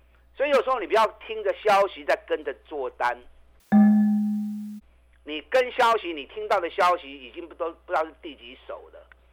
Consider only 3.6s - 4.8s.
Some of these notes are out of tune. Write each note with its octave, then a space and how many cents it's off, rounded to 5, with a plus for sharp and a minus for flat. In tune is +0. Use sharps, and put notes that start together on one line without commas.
G#3 +15